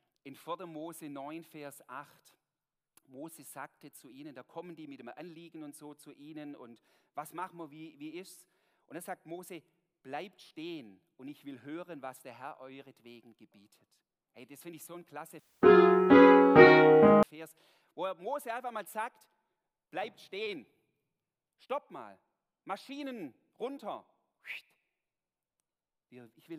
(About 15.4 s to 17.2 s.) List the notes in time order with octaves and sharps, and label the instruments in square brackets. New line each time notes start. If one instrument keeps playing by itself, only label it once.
[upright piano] F#3 [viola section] F4 G#4
[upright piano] C#4 [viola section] G#4 B4
[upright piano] D#3 [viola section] F#4 A#4
[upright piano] G#3